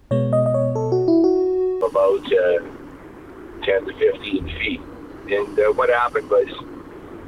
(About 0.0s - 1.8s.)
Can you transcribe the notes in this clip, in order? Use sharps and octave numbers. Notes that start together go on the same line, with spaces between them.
B2 G#3 B3 C#5
D#5
D#5
C#5
A4
F#4
E4
F#4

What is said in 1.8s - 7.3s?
about uh, ten to fifteen feet. And uh, what happened was